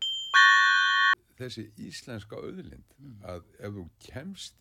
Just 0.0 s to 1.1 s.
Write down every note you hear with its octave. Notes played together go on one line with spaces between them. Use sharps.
G7
C#6 F#6 G6 A6 A#6 G7